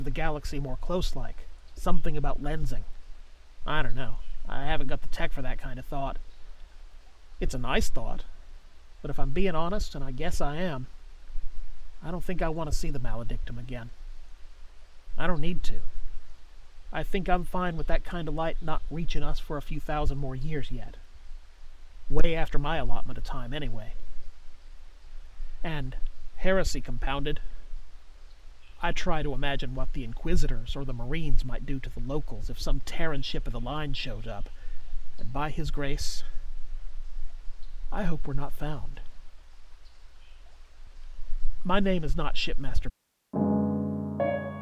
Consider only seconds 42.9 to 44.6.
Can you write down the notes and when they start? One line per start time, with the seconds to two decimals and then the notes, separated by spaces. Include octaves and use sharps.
43.33 F#2 D3 G#3 B3
44.20 C#5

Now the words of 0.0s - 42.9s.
the galaxy more close like. Something about lensing. I don't know. I haven't got the tech for that kind of thought. It's a nice thought, but if I'm being honest, and I guess I am, I don't think I want to see the maledictum again. I don't need to. I think I'm fine with that kind of light not reaching us for a few thousand more years yet. Way after my allotment of time, anyway. And, heresy compounded, I try to imagine what the Inquisitors or the Marines might do to the locals if some Terran ship of the line showed up, and by His grace, I hope we're not found. My name is not Shipmaster